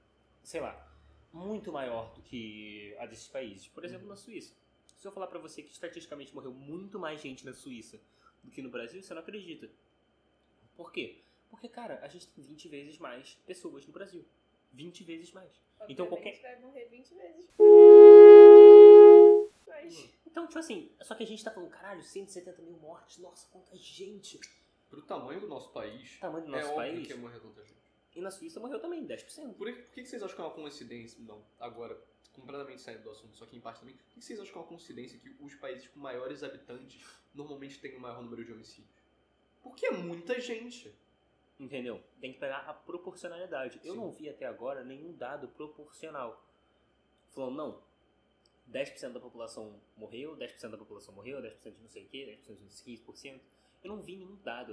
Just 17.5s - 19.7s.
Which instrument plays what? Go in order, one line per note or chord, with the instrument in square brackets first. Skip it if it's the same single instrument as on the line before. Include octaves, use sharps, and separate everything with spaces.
[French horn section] F4 G#4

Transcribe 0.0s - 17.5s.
sei lá, muito maior do que a desses países. Por exemplo, na Suíça. Se eu falar pra você que estatisticamente morreu muito mais gente na Suíça do que no Brasil, você não acredita. Por quê? Porque, cara, a gente tem 20 vezes mais pessoas no Brasil. 20 vezes mais. Então, Obviamente qualquer- vai morrer 20 vezes